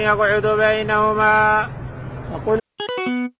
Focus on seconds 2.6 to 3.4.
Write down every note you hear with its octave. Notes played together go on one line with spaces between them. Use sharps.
G#4
B4
F#4
B3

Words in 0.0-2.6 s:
يقعد بينهما. يقول